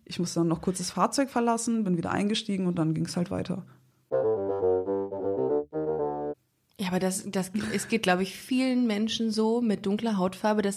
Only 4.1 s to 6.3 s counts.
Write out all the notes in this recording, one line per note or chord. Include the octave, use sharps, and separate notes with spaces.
C2 C3
A2
G2
G2
F#2
G2
G2
F#2
G2
C2 C3
D2 D3
D#2 D#3
D#2 D#3
D2 D3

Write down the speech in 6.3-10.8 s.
Ja, aber das, das, es geht, glaube ich, vielen Menschen so mit dunkler Hautfarbe, dass